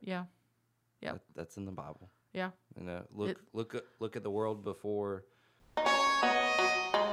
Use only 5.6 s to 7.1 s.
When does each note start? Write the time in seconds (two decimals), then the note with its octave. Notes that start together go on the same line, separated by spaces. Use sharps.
5.77 D#4
5.86 C#4 C#5
6.22 B3 D#5
6.59 F#3
6.94 G#3